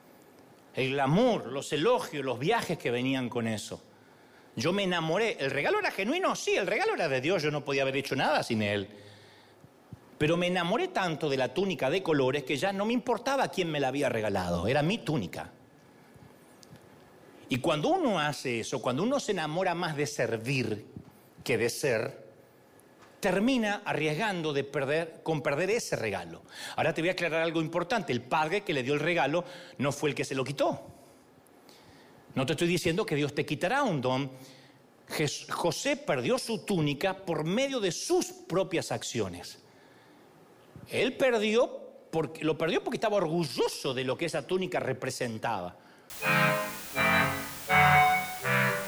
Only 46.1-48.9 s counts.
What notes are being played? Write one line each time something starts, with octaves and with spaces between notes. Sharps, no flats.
D3 F3 G#3 C4 D#4 G#5
F#2 C#3 F3 A3 G5
F2 D3 F#3 F#5
C3 E3 G3